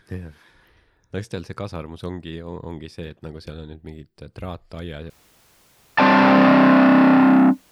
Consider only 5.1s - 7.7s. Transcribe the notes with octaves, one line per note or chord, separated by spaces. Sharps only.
G3 C4 D4 G5 A5